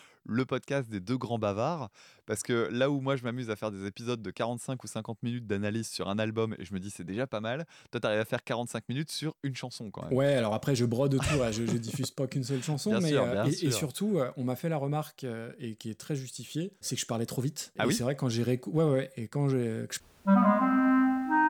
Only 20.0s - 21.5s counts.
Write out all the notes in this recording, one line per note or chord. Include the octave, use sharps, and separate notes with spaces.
G3
B3
G#3
C4
D#4